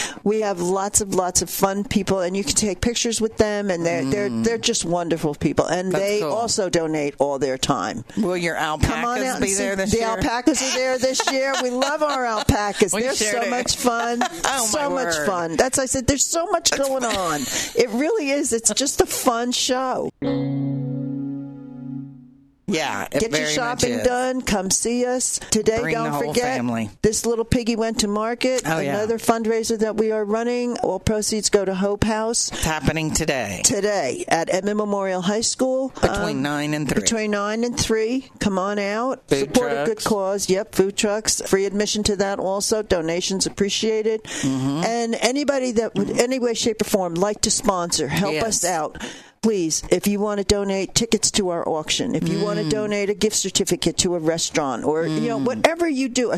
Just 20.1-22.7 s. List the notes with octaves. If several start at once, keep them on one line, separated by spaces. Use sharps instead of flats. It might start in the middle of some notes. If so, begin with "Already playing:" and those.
C#3 B3 C#4